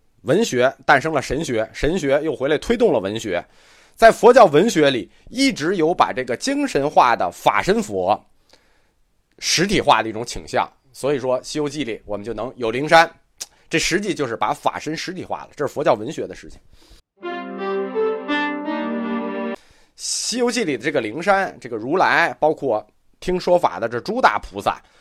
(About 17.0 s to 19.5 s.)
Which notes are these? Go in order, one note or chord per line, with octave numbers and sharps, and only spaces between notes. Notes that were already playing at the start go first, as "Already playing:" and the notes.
G3 C4 F4
G4
A4
D4
G3 A#3 D4 D#4
D4